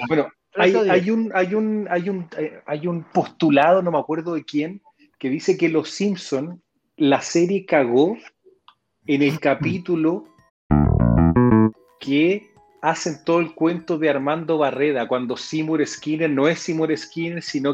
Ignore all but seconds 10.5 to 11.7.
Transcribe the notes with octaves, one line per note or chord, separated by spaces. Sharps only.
D2
D#1
A#1
E2
B2
A2